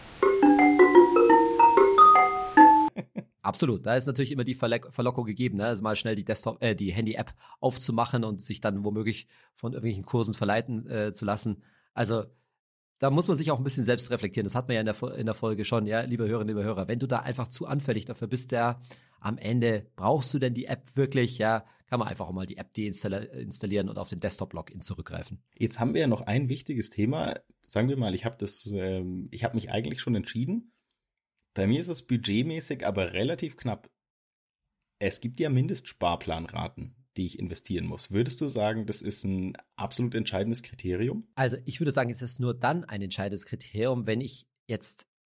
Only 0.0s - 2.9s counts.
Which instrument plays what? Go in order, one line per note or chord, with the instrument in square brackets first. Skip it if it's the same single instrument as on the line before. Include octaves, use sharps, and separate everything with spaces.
[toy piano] G4
D4
F#5
F#4
F4
A#4
E4
A#5
G4
D#6
F#5
D#4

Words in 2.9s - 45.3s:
Absolut, da ist natürlich immer die Verlockung gegeben, ne? also mal schnell die Desktop, äh, die Handy-App aufzumachen und sich dann womöglich von irgendwelchen Kursen verleiten äh, zu lassen. Also da muss man sich auch ein bisschen selbst reflektieren. Das hat man ja in der, in der Folge schon, ja, liebe Hörerinnen, liebe Hörer. Wenn du da einfach zu anfällig dafür bist, ja, am Ende brauchst du denn die App wirklich, ja, kann man einfach auch mal die App deinstallieren und auf den Desktop-Login zurückgreifen. Jetzt haben wir ja noch ein wichtiges Thema. Sagen wir mal, ich habe das, ähm, ich habe mich eigentlich schon entschieden bei mir ist es budgetmäßig aber relativ knapp. Es gibt ja Mindestsparplanraten, die ich investieren muss. Würdest du sagen, das ist ein absolut entscheidendes Kriterium? Also ich würde sagen, es ist nur dann ein entscheidendes Kriterium, wenn ich jetzt